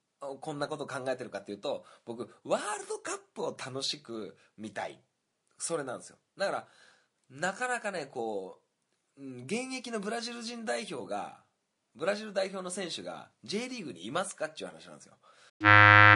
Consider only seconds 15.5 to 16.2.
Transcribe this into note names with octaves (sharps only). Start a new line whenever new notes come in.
G#2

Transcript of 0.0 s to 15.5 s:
こんなことを考えてるかっていうと、僕、ワールドカップを楽しく見たい。それなんですよ。だから、なかなかね、こう、現役のブラジル人代表が、ブラジル代表の選手が J リーグにいますかっていう話なんですよ。